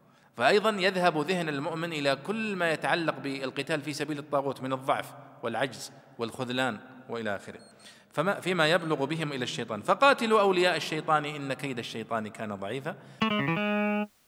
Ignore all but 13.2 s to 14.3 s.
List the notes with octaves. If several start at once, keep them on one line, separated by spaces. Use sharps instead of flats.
A3
G#3
C#3
E3
G#3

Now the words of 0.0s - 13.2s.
فايضا يذهب ذهن المؤمن إلى كل ما يتعلق بالقتال في سبيل الطاغوت من الضعف والعجز والخذلان وإلى آخره. فما فيما يبلغ بهم إلى الشيطان. فقاتلوا أولياء الشيطان إن كيد الشيطان كان ضعيفا.